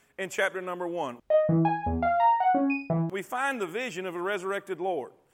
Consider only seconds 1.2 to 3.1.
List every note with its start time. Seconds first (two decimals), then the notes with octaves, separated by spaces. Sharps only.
1.30 D#5
1.49 E3
1.65 G#5
1.86 E2
2.02 F5
2.20 A#5
2.40 F#5
2.54 C#4
2.70 D#7
2.90 E3